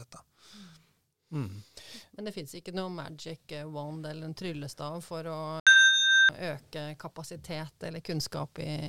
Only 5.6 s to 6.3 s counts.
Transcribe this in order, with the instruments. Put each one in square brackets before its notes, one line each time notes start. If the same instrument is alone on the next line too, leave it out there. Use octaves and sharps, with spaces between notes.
[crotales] G6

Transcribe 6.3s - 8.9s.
øke kapasitet eller kunnskap i,